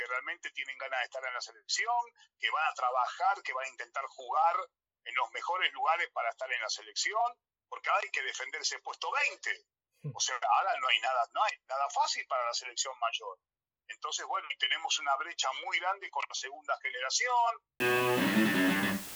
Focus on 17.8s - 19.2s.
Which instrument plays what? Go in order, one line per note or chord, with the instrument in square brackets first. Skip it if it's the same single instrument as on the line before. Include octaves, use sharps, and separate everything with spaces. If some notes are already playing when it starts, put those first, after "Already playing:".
Already playing: [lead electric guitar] B2
F#2
G2
A2
G2
F#2
G2
G2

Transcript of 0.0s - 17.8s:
realmente tienen ganas de estar en la selección, que van a trabajar, que van a intentar jugar en los mejores lugares para estar en la selección porque ahora hay que defender ese puesto 20. Hmm. O sea, ahora no hay nada, no hay nada fácil para la selección mayor. Entonces, bueno, y tenemos una brecha muy grande con la segunda generación,